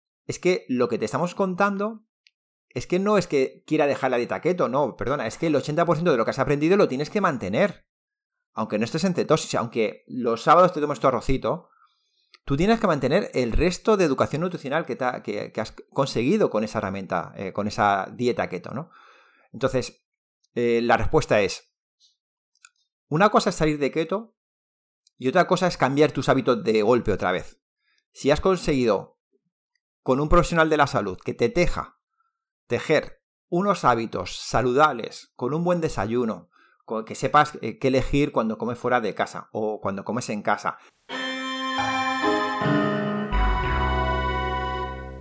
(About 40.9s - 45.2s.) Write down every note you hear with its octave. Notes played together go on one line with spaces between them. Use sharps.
C4 C6 A6
G5
D#4 G#4
A1 D3 G#3
G1 F#4 F#5 B5
C2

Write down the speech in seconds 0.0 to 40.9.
es que lo que te estamos contando es que no es que quiera dejar la dieta keto, no, perdona, es que el 80% de lo que has aprendido lo tienes que mantener. Aunque no estés en cetosis, aunque los sábados te tomes tu arrocito, tú tienes que mantener el resto de educación nutricional que, has conseguido con esa herramienta, eh, con esa dieta keto, ¿no? Entonces, eh, la respuesta es, una cosa es salir de keto y otra cosa es cambiar tus hábitos de golpe otra vez. Si has conseguido con un profesional de la salud que te teja, tejer unos hábitos saludables, con un buen desayuno, que sepas eh, qué elegir cuando comes fuera de casa o cuando comes en casa,